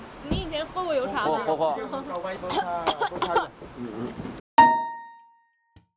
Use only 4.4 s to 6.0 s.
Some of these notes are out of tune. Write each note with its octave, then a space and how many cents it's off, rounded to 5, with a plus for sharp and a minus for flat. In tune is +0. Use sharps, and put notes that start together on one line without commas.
A#5 -10